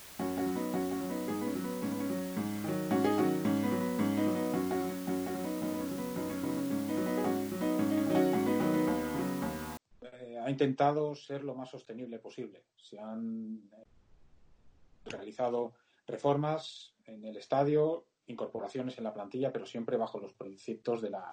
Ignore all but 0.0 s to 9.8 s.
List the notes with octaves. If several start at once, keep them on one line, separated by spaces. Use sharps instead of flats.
F#2 C#4 F#4
C#4 F#4
F#3
B3 D#4
F#2 C#4 F#4
C#4 F#4
F#3
B3 D#4
G#2 D#4 G#4
B3
C#4
F#3
B3
G#2 C#4
B3
C#4
F#3
G#2
D#3 F#3
G#2 C#4 F#4
D#4 G#4
D#3 F#3 C#4 F#4
G#2 C#4
B3
F#3
B3
G#2 C#4
B3 D#4
F#3
B3 D#4
F#2 C#4 F#4
C#4 F#4
F#3
C#4
F#2 C#4 F#4
C#4 F#4
F#3
B3 D#4
F#2 B3 D#4
B3
C#4
C#3 F#3
B3
F#2 B3 D#4
C#4
C#3 F#3 B3 D#4
C#4
G#2 C#4
B3 D#4
F#3
B3 D#4
G#4
G#2 C#4 F#4
F#3
B3 D#4
G#2 C#4
D#4
C#4
D#3 F#3 D#4
C#4 F#4
G#2 C#4 F#4
B3 D#4
D#3 F#3 B3 D#4
B3 D#4
D#2
C#3 F#3
D#2